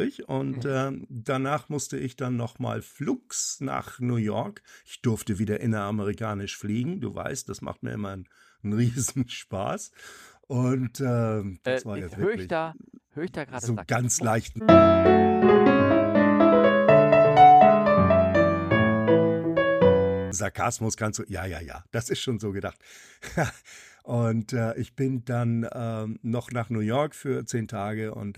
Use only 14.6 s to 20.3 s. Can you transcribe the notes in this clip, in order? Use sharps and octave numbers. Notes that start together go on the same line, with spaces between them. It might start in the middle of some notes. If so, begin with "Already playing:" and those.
Already playing: A3
F#2 E4
A3 F#4
G#3 F#4
G#4
F#4
C#4
G#2
E4
G#3 D4
E4
G#3 B4
C#5
D3 E5
E5
D3
F#5
G#3 E5
D5
F#2
E5
E3 D5
A2 C#5
E3 B4
E3
C#5
F#2 B4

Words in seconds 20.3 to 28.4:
Sarkasmus kannst du, ja, ja, ja, das ist schon so gedacht. Und äh, ich bin dann ähm, noch nach New York für zehn Tage und